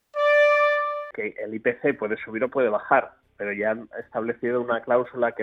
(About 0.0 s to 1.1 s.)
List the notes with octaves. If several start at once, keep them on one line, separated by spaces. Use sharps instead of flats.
D5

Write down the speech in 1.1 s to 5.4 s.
Que el IPC puede subir o puede bajar, pero ya han establecido una cláusula que